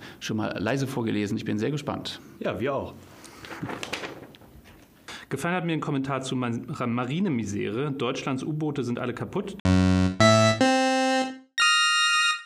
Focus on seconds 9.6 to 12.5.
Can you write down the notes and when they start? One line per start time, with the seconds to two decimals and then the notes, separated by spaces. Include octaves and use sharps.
9.65 F#2
10.20 A2 E5 B6
10.61 C4
11.58 D#6 F6 A#6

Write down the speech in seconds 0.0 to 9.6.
schon mal leise vorgelesen. Ich bin sehr gespannt. Ja, wir auch. Gefallen hat mir ein Kommentar zu Marinemisere. Deutschlands U-Boote sind alle kaputt.